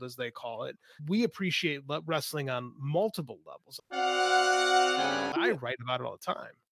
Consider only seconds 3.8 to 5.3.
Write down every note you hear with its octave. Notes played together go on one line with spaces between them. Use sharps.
C4 F#4 D5 F5 F#5
G2 C#3 A3 B3 G5 G#5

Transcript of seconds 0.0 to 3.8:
as they call it. We appreciate le- wrestling on multiple levels.